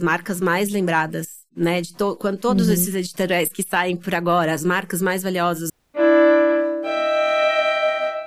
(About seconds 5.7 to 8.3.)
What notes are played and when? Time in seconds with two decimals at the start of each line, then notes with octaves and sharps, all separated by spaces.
5.95 D4 E4
6.84 D#5 E5 G5